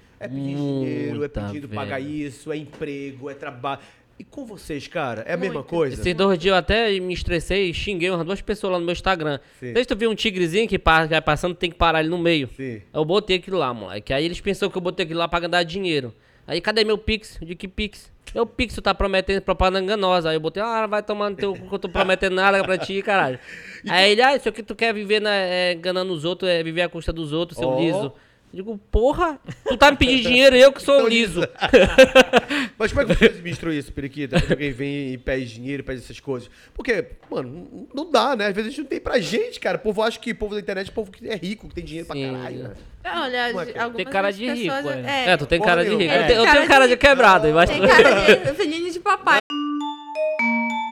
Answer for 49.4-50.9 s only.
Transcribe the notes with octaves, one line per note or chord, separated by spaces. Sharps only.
D4
A5
D#5
A#3
A5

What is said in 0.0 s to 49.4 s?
É pedir dinheiro, é Muita, pedindo velho. pagar isso, é emprego, é trabalho. E com vocês, cara, é a mesma Muito. coisa? Esses dois dias eu até me estressei e xinguei umas duas pessoas lá no meu Instagram. Sim. Desde tu viu um tigrezinho que vai passando, tem que parar ele no meio. Sim. Eu botei aquilo lá, moleque. Aí eles pensaram que eu botei aquilo lá pra ganhar dinheiro. Aí cadê meu Pix? De que Pix? Meu Pix tá prometendo propaganda enganosa. Aí eu botei, ah, vai tomar no teu cu que eu tô prometendo nada pra ti, caralho. Aí ele, ah, isso aqui tu quer viver na, é, enganando os outros, é viver à custa dos outros, seu Ó. liso. Eu digo, porra, tu tá me pedindo dinheiro eu que sou Sou liso. Mas como é que você administrou isso, Periquita? Quando alguém vem e pede dinheiro, pede essas coisas? Porque, mano, não dá, né? Às vezes a gente não tem pra gente, cara. O povo acha que o povo da internet é o povo que é rico, que tem dinheiro pra Sim. caralho, né? Olha, é que é? algumas Tem cara de pessoas, rico, É, tu tem Porra cara de rico. nenhuma. Eu, tenho- eu tenho cara de quebrado. Mas... Tem cara de filhinho de papai.